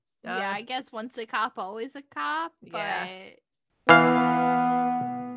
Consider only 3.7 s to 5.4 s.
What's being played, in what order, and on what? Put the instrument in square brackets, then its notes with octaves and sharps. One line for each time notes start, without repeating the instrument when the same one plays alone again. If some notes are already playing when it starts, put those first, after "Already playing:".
[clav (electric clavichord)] E3 F5 [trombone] B3